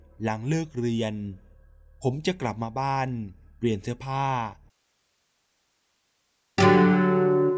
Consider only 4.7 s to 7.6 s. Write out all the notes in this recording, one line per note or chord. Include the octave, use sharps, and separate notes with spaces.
D3 F#3 G4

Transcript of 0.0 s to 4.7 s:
หลังเลิกเรียนผมจะกลับมาบ้านเปลี่ยนเสื้อผ้า